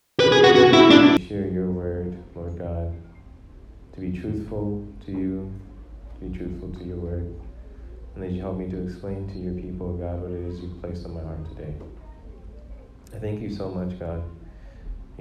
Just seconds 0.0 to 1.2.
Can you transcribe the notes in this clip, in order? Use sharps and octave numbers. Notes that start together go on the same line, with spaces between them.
B4
G#4
F#4
F#4
E4
D4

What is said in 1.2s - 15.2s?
share your word, Lord God, to be truthful to you, to be truthful to your word, and that you help me to explain to your people, God, what it is you've placed on my heart today. I thank you so much, God. I